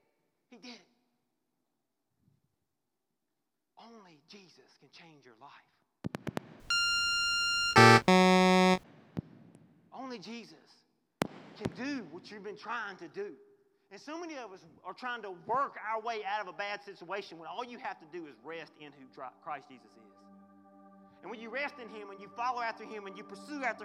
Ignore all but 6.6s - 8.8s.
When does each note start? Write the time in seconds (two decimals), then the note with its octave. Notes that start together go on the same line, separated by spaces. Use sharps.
6.70 F6
7.76 A#2 G4 A4
8.08 F#3